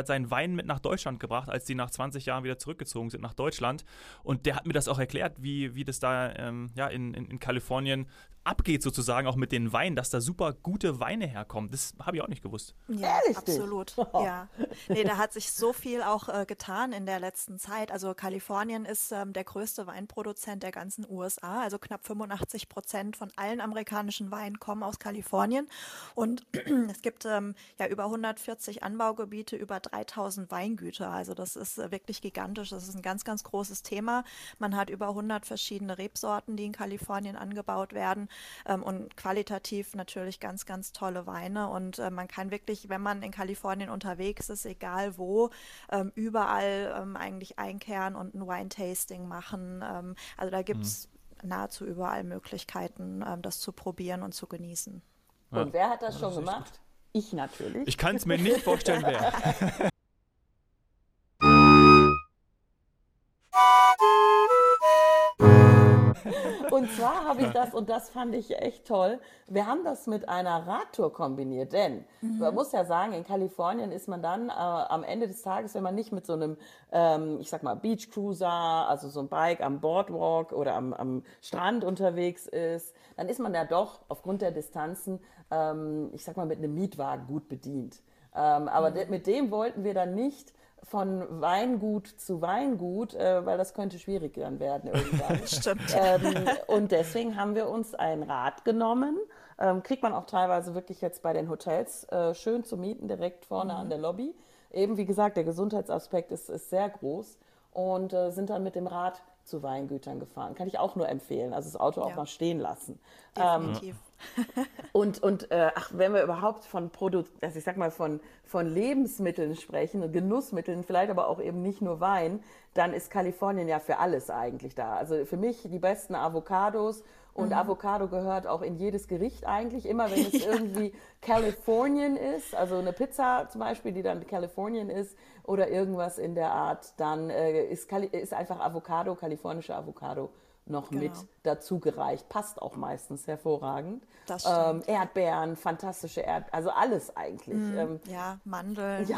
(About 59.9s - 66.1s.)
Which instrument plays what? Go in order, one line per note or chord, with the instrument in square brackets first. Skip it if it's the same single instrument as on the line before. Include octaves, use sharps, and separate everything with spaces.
[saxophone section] D2 [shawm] D#6
[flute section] F#5 B5 D6
G#4 A5 C6
B4 E6
D#5 B5
[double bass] G#2 B2 [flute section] G#4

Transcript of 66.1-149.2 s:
und zwar habe ich das, und das fand ich echt toll, wir haben das mit einer Radtour kombiniert, denn mhm. man muss ja sagen, in Kalifornien ist man dann äh, am Ende des Tages, wenn man nicht mit so einem, ähm, ich sag mal, Beach Cruiser, also so ein Bike am Boardwalk oder am, am Strand unterwegs ist, dann ist man ja doch aufgrund der Distanzen, ähm, ich sag mal, mit einem Mietwagen gut bedient. Ähm, aber mhm. de mit dem wollten wir dann nicht von Weingut zu Weingut, äh, weil das könnte schwierig dann werden irgendwann. Stimmt. Ähm, und deswegen haben wir uns ein Rad genommen. Ähm, kriegt man auch teilweise wirklich jetzt bei den Hotels äh, schön zu mieten, direkt vorne mhm. an der Lobby. Eben wie gesagt, der Gesundheitsaspekt ist, ist sehr groß und äh, sind dann mit dem Rad zu Weingütern gefahren. Kann ich auch nur empfehlen. Also das Auto ja. auch mal stehen lassen. Definitiv. Ähm, und und äh, ach, wenn wir überhaupt von Produ also ich sag mal von von Lebensmitteln sprechen, Genussmitteln, vielleicht aber auch eben nicht nur Wein, dann ist Kalifornien ja für alles eigentlich da. Also für mich die besten Avocados und mhm. Avocado gehört auch in jedes Gericht eigentlich, immer wenn es irgendwie Californian ist, also eine Pizza zum Beispiel, die dann Californian ist oder irgendwas in der Art, dann äh, ist, ist einfach Avocado, kalifornische Avocado noch genau. mit dazu gereicht. Passt auch meistens hervorragend. Das ähm, Erdbeeren, fantastische Erd, also alles eigentlich. Mm, ähm, ja, Mandeln, ja.